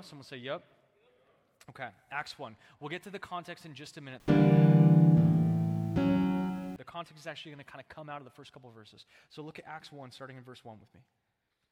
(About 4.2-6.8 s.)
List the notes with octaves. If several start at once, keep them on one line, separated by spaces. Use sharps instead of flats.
D3 E3 G3 A#3 D4
A2
F#3 C#4